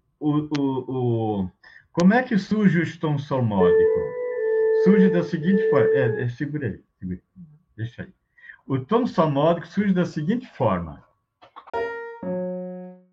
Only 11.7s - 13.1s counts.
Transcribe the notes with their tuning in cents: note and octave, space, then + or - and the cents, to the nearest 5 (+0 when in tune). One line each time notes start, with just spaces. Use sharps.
A#4 -5
F#3 -30